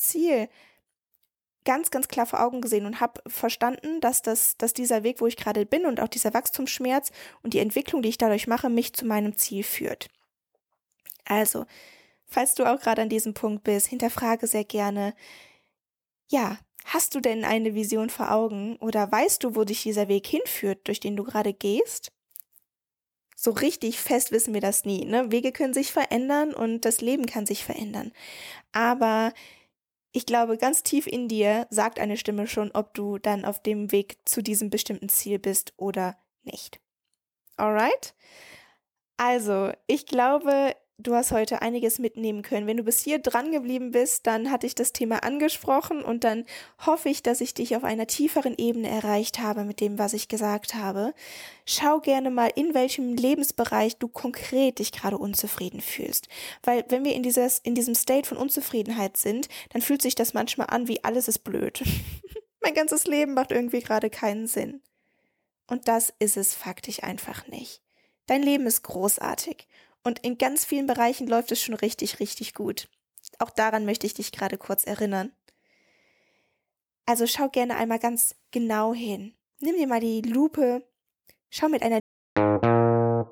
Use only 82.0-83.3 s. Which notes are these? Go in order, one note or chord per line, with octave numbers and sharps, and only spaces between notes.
G#2
A#2